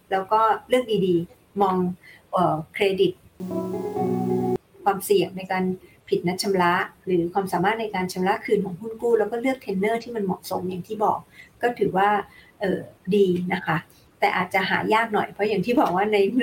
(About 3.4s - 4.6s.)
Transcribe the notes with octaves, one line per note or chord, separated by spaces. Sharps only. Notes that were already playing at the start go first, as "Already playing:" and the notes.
Already playing: A#2 F#3
E4
G#4
G#4
B2 F#3 F#4
F#4
F#4
G#4
F#4